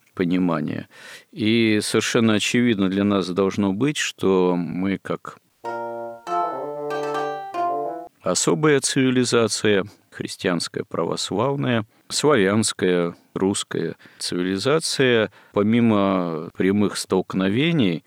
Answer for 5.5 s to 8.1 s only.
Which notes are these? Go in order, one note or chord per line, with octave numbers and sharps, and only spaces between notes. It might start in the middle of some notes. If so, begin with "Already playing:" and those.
A#2 A#4
F3 A4
E3
C3
D3
D3
G4
A4
G4
C3 F4
D3
E3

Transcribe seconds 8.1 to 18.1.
особая цивилизация, христианская, православная, славянская, русская цивилизация, помимо прямых столкновений